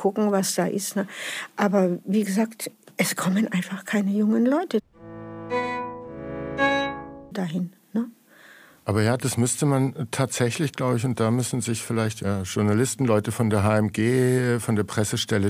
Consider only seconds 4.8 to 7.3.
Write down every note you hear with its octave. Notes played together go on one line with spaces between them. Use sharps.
A2 E3
B3 B4
D2 C#3 E3
C#4 C#5